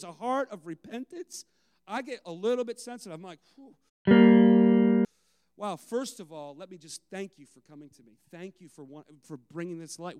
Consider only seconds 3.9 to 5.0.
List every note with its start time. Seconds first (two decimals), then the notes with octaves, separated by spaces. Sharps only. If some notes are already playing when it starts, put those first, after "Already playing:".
4.07 G3 A#3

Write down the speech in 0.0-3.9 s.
a heart of repentance, I get a little bit sensitive. I'm like,